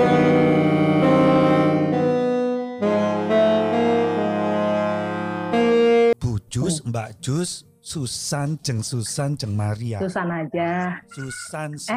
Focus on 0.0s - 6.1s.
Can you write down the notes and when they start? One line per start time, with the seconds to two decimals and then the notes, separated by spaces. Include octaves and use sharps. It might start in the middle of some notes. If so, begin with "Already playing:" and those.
Already playing: G2 D#3 F#3 B3
1.01 C4
1.91 B3
2.81 G#2 F3 G#3
3.26 A3
3.72 A#3
4.17 G#3
5.52 A#3